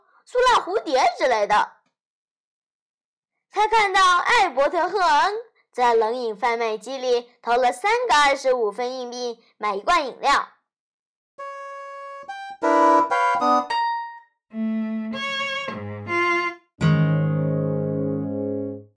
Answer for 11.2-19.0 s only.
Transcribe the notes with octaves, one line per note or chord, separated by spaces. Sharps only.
C#5
G5
D4 E4 A#4 B4
B4 C#5 F5 G5
B3 D4 D#6
A#5
A3
C#5
G#2
F4
G#2 D#3 G#3 C#4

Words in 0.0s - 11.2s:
塑料蝴蝶之类的。他看到艾伯特·赫恩在冷饮贩卖机里投了三个二十五分硬币买一罐饮料。